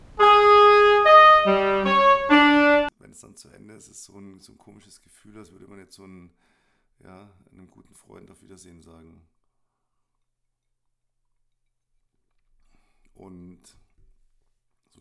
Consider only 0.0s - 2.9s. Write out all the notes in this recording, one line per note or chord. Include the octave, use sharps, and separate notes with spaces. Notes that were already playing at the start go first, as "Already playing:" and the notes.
G#4
D#5
G3
C#5
D4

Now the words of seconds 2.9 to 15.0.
wenn es dann zu Ende ist, ist es so ein, so ein komisches Gefühl, als würde man jetzt so einen, ja, einem guten Freund auf Wiedersehen sagen. Und so